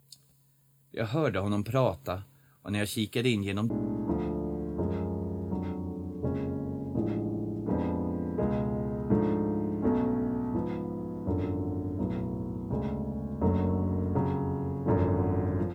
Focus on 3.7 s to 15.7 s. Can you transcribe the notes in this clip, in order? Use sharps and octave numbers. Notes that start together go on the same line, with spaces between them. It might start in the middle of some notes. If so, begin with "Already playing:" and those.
Already playing: B1 A2 G#3 D4
D2 D3 F3
F#2 F3 G#3
F2 D3 F#3
F#1 F2 C#3 G#3 C#4
A1 A2 F3 G#3 D4
F2 F3 G#3 B3 D4
C#2 B2 G#3
G#2 F3 A3 D4
B1 B2 A3 C#4
G#2 F3 B3
G#1 F#2 D3 F3
B1 A2 F#3 B3
D2 C#3 G#3
F#1 F#2 D3 F#3 A3
F2 C#3 F#3
G#1 F#2 D3 F3
F3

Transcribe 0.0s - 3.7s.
Jag hörde honom prata och när jag kikade in genom